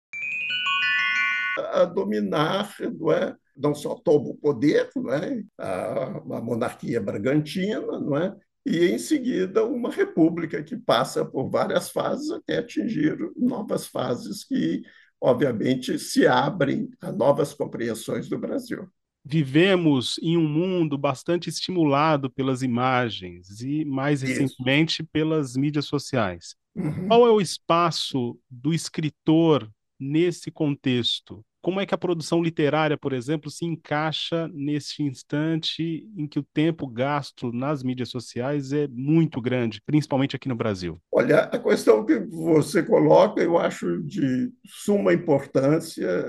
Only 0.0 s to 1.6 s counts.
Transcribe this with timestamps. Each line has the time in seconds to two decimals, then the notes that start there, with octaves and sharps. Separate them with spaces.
0.13 D7
0.22 D#7
0.32 E7
0.41 F7
0.49 F#6 E7 F#7
0.66 C#6 D#7 F7
0.82 F#6 A6 B6
0.99 C#6 A#6 C7
1.15 F#6 C7 D7
1.32 C#6